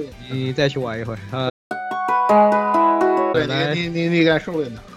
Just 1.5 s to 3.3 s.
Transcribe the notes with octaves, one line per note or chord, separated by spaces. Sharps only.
F#5
C#6
B4
G#3
B4
E4
F#4
C#5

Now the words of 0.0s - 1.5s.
你再去玩一会儿啊。